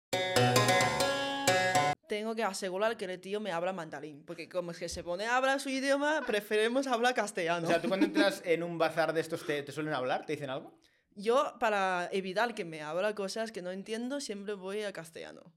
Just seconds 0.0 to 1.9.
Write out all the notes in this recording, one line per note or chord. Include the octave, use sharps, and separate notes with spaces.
F#3
B2
G#3
F#3
D2
C#4
F#3
D3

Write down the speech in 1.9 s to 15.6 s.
tengo que asegurar que el tío me habla mandarín. Porque como es que se pone a hablar su idioma, preferimos hablar castellano. O sea, tú cuando entras en un bazar de estos, ¿te, te suelen hablar? ¿Te dicen algo? Yo, para evitar que me habla cosas que no entiendo, siempre voy a castellano.